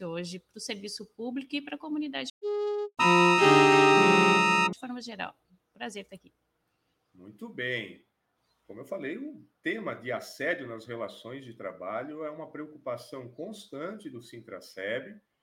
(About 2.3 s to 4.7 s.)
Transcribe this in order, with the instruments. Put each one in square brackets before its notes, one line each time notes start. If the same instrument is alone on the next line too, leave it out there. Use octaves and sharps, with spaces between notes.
[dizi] G#4
[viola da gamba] F3 [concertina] A#5 D#6 E6 [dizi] B5
[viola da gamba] D3 D#4 G#4 [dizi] G4
[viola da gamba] F3 F#3 G#3